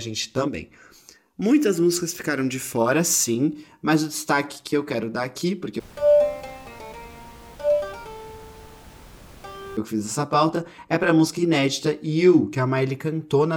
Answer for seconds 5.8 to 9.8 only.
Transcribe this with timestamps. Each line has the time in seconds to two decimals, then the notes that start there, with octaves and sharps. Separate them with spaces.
5.97 D4
6.20 C4
6.43 C4
6.67 A#3
6.80 A3
6.94 A#3
7.60 D4
7.70 E4
7.82 G4
7.94 A#4
8.06 A4
9.44 G4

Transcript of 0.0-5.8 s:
gente também. Muitas músicas ficaram de fora, sim, mas o destaque que eu quero dar aqui, porque